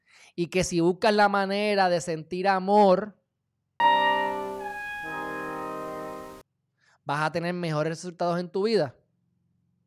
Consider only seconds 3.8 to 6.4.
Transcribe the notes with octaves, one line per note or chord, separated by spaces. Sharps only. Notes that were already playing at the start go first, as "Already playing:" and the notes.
Already playing: C3 G3 D4 A#5
G#5
D#3 G3 C4 D#4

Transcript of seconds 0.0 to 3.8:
Y que si buscas la manera de sentir amor,